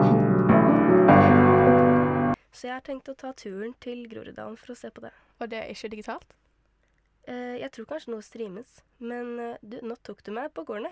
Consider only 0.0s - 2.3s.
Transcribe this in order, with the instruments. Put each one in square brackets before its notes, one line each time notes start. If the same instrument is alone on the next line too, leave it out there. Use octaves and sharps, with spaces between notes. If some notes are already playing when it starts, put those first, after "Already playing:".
Already playing: [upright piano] B1 B2 [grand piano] D3 G3
[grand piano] A3
F#3
[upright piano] A1 A2 [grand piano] A3
[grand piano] D4
F#3
[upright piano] G1 G2 [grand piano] F#4
[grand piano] B3
F#4
B3